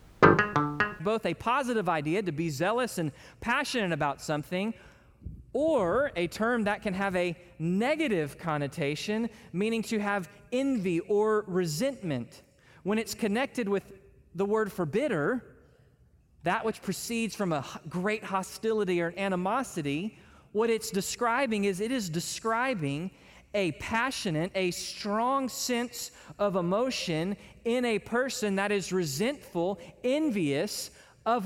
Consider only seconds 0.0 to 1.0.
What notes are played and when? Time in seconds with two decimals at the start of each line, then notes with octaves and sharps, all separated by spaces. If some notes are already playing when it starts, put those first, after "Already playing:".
0.23 G1 D#3 F3 G3 A3
0.39 G#3
0.56 D3
0.80 G#3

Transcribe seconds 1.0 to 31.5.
both a positive idea, to be zealous and passionate about something, or a term that can have a negative connotation, meaning to have envy or resentment. When it's connected with the word for bitter, that which proceeds from a great hostility or animosity, what it's describing is it is describing a passionate, a strong sense of emotion in a person that is resentful, envious of